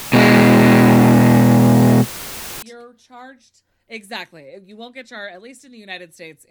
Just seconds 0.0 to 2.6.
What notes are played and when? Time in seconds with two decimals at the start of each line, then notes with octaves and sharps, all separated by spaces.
0.13 B2 G#3